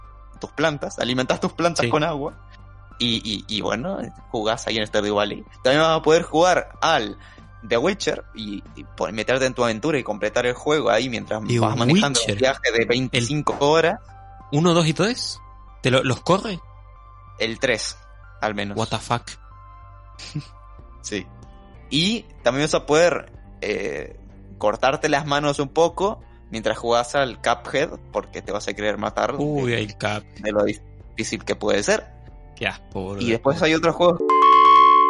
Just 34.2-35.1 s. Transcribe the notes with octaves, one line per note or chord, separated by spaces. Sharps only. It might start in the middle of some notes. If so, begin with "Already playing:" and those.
Already playing: D4 F#4 A4
C6
C#6
C6
C#6
C6